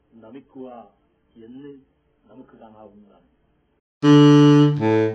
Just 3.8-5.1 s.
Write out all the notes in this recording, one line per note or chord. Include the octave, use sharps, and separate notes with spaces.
D3
A2